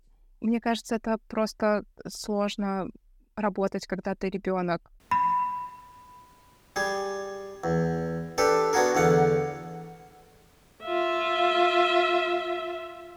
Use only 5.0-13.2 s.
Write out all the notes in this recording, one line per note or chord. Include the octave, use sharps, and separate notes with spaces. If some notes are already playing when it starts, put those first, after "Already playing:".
B5
G3 G#4
E2
D4 G4 A4 B4
B3 D4 F#4 G#4 A#4
E2 D3 F5 F#5
F4 E5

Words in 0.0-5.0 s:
Мне кажется, это просто сложно работать, когда ты ребенок.